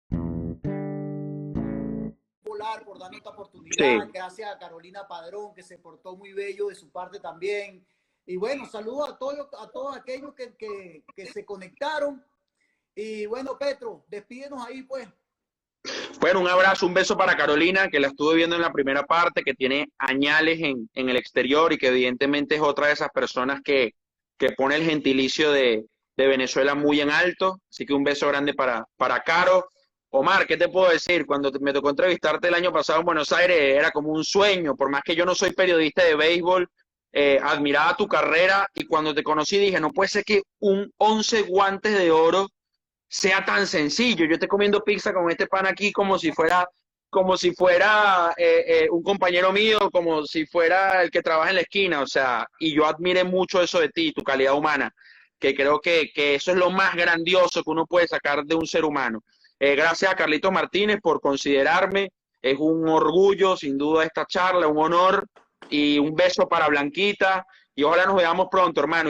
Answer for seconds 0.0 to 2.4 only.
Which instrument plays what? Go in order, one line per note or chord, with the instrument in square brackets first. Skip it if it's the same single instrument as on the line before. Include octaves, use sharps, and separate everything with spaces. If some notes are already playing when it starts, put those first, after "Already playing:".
[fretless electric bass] A#1 E2
D3 G3
A1 A2 C#3